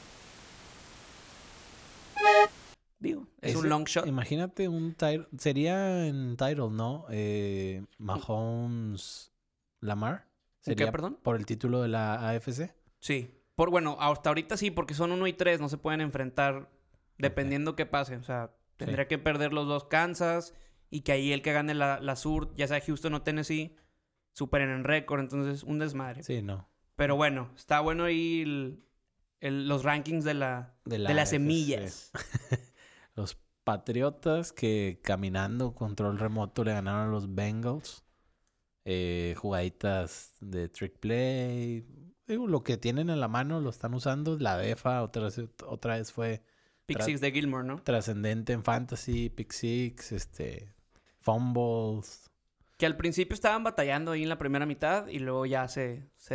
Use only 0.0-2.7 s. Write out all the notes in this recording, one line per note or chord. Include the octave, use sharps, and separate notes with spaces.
G#4 D#5 G#5